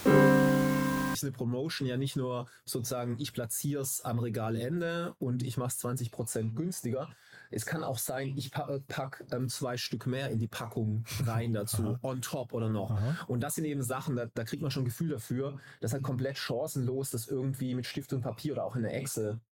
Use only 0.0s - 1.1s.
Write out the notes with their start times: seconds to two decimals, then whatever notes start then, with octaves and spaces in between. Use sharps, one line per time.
0.06 D3 G3 C4